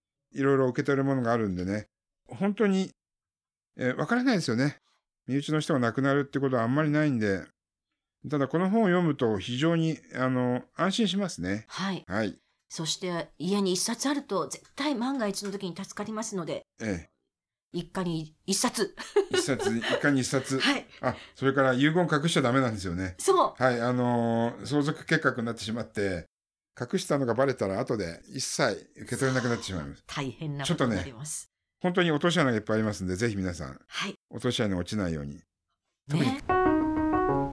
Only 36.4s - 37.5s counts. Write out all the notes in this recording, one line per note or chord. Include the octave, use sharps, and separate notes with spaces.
F#4
D#4
D#4
D#4
F#4
C#3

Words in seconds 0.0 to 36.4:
いろいろ受け取れるものがあるんでね、本当に、えーわからないですよね。身内の人が亡くなるってことはあんまりないんで、ただこの本を読むと非常に、あの、安心しますね。はい。はい。そして、家に一冊あると、絶対万が一の時に助かりますので、え一家に一冊。え一冊、 一家に一冊。はい。あ、それから遺言隠しちゃダメなんですよね。そう。はい、あのー相続計画になってしまって、隠したのがバレたら後で一切受け取れなくなってしまいます。大変なことになります。本当に落とし穴がいっぱいありますんで、ぜひ皆さん、はい。落とし穴に落ちないように。特にね。